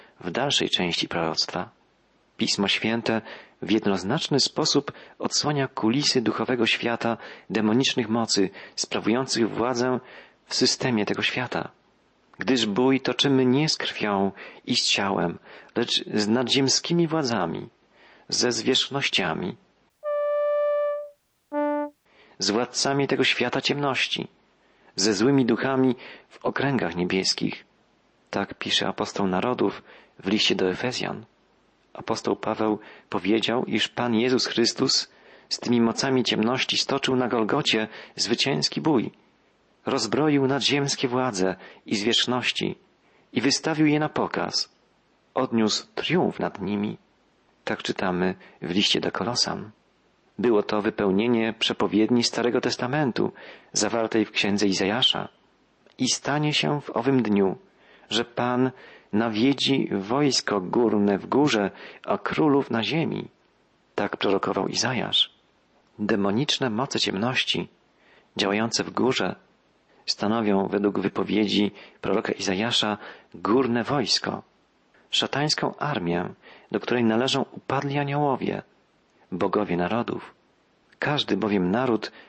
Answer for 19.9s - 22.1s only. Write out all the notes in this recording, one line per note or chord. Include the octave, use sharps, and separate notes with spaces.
D5
D4